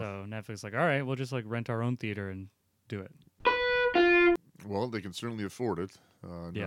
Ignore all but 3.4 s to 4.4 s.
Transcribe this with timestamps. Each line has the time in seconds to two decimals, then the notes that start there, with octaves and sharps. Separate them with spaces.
3.47 B4
3.95 F4